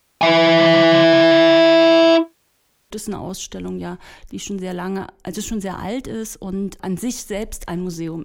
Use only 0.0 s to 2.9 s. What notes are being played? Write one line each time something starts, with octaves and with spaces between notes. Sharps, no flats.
E4 G#5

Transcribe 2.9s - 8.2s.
Das ist eine Ausstellung, ja, die schon sehr lange, also schon sehr alt ist und an sich selbst ein Museum